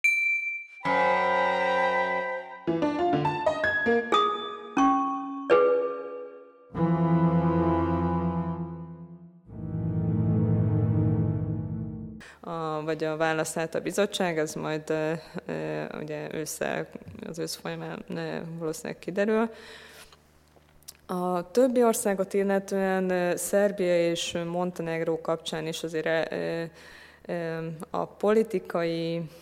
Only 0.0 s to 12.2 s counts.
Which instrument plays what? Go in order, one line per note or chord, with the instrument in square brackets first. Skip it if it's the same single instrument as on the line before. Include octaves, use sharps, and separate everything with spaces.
[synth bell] D7
[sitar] F#2 [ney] C5 [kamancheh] G5 A#5 [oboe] B5
[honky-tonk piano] E3
D4
F4
D3
A5
D#5
G#6
A#3
[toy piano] G#4 D#6
C#4 C#6
G#4 B4 D5
[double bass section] F2 E3 F3
B1 F#2 A2 D#3 E3 A3